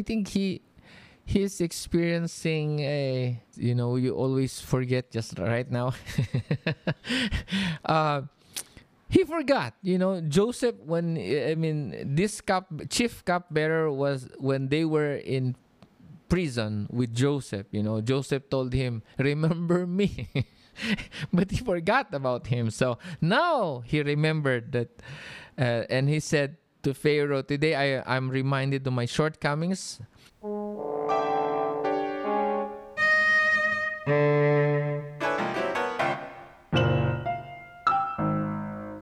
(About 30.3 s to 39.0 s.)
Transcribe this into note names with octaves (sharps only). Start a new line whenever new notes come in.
G#3
A1 D3
E5 G5 D6
D4 G4 C#5
G#3 C#4
D#5
D3
D4 E4 A4 B4 C#5 G#5
C2 F3 A#3 D#5
F#3 C4 E4 F#4 G4
B3 A#4 C#5 F#5 A5
G#1 C#2 F4 E5 G5
F#1 A#2 C5 E7 F#7
F5
G5 E6
G#1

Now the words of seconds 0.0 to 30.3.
think he he's experiencing a you know you always forget just right now uh, he forgot you know. Joseph when i mean this cup chief cupbearer was when they were in prison with joseph you know. Joseph told him remember me. But he forgot about him. So now he remembered that uh, and he said to pharaoh today I, i'm reminded of my shortcomings.